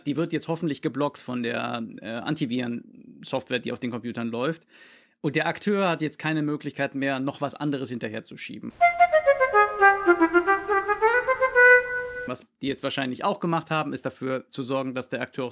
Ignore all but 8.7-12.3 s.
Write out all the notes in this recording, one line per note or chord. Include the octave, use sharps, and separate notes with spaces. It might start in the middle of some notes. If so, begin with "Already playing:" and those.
F5
F5
D#5
C#5
C5
G#4
G4
F4
E4
F4
G4
G#4
G4
G#4
A4
A#4
B4
C5
C5
B4